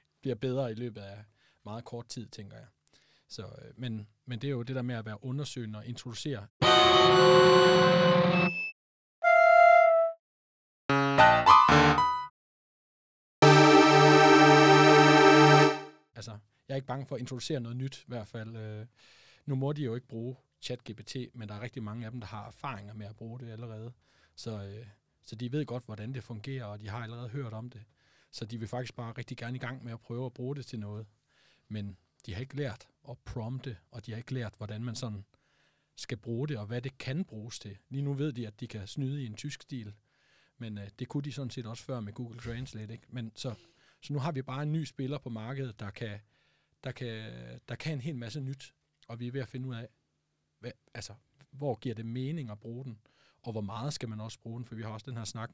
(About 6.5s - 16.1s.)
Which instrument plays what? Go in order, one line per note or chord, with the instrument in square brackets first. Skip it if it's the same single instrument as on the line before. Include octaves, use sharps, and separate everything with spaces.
[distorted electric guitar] F3 F#3 [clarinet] F#4 [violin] D#5 F#5
[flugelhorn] C5 [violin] F#6
[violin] E7
[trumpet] E5 [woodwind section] F5
[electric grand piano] C#3
A#1 D#5 G5 A5 F#6
A5 B5 C6 D6 D#6
D#2 D3
B5
[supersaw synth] D3 D#4 G4 A4 G5 E6